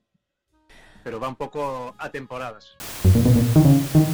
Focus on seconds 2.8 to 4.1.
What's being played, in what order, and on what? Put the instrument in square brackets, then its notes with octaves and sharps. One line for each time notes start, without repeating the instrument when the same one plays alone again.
[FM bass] F#2
A#2
B2
A#2
D#3
C#3
D#3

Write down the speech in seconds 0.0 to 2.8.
Pero va un poco a temporadas.